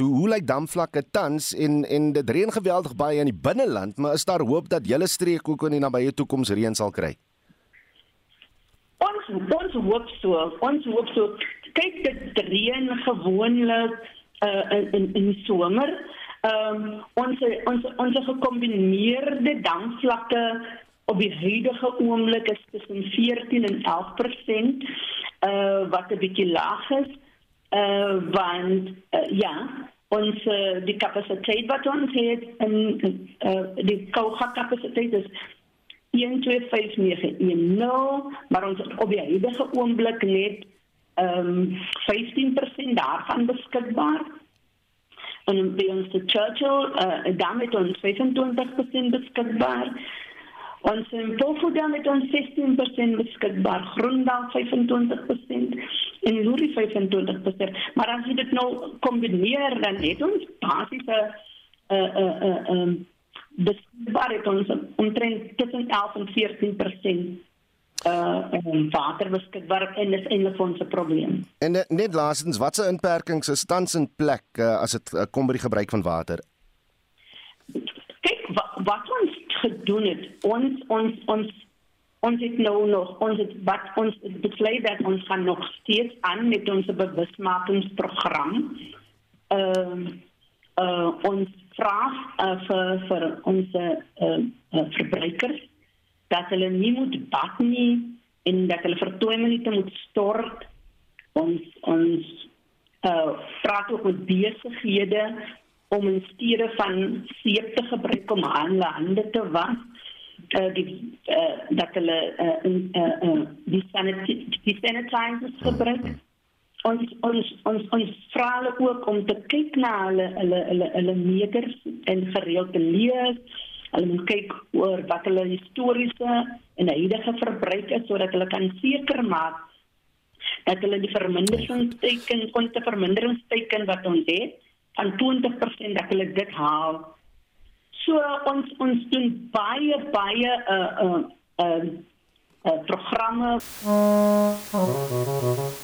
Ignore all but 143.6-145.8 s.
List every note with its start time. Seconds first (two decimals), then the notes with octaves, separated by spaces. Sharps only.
143.84 G#3
144.73 G#3
144.78 F#3
144.86 B2
144.94 C#3
145.10 B2
145.25 C#3
145.41 B2
145.56 C#3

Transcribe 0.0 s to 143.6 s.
hoe hoe lyk damvlakke tans en en dit reën geweldig baie in die binneland, maar is daar hoop dat julle streek ook in die nabye toekoms reën sal kry? Ons ons hoop so. Ons hoop so. Kyk dit reën gewoonlik uh, in in die somer. Ehm um, ons ons ons gekombineerde damvlakke op die huidige oomblik is tussen 14 en 11% uh wat 'n bietjie laag is. Uh want uh, ja, ons uh, die kapasiteit wat ons het in uh, die koue kapasiteit is 125910 maar ons op die huidige oomblik net ehm um, 15% daarvan beskikbaar. En by ons te Churchill uh, dan met ons 25% beskikbaar. Ons in Tofuda met ons 16% beskikbaar, Groendal 25% en Luri 25%. Maar as jy dit nou kombineer dan het ons basiese uh uh uh um beskikbaar het ons omtrent tussen 11 en 14 uh water beskikbaar en dis eintlik ons probleem. En net laastens, watse inperkings is tans in plek uh, as dit uh, kom by die gebruik van water? Kyk wat, wat ons gedoen het, ons ons ons ons het nou nog ons het wat ons besluit dat ons gaan nog steeds aan met ons bewusmakingsprogram. Ehm uh, uh ons vra uh, vir vir ons uh, uh, verbruikers dat hulle nie moet bak nie en dat hulle vir 2 minute moet stort. Ons ons uh vra ook met besighede om in steede van seep te gebruik om hulle hande te was. Uh die uh, dat hulle uh, uh, uh, die sanitizers die sanitizers gebruik. Ons ons ons ons vra hulle ook om te kyk na hulle hulle hulle hulle meters en gereeld te lees. Hulle moet kyk oor wat hulle historiese en huidige verbruik is sodat hulle kan seker maak dat hulle die verminderingsteken kon te verminderingsteken wat ons het van 20% dat hulle dit haal. So ons ons doen baie baie uh uh uh, uh programme